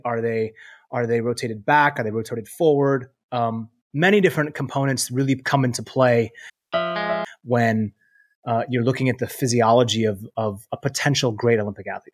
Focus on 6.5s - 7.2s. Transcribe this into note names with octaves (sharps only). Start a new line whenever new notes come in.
F3 E5
G#3
E5